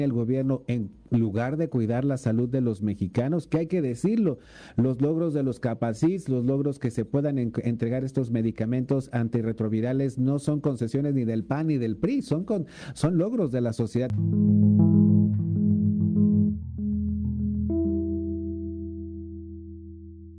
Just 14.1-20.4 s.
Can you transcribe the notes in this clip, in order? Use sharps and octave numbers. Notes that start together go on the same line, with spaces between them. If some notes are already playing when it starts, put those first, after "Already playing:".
Already playing: G#2
E3
G#3
G#2
G#2
E3
G#3
G#2
G2
E3
G#3
G2
G2
E3
G#3
G2
E2
B2
G#3
E2
E2
B2
G#3
E2
E4
G3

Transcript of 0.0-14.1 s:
el gobierno, en lugar de cuidar la salud de los mexicanos, que hay que decirlo, los logros de los capacits, los logros que se puedan entregar estos medicamentos antirretrovirales no son concesiones ni del PAN ni del PRI, son, con, son logros de la sociedad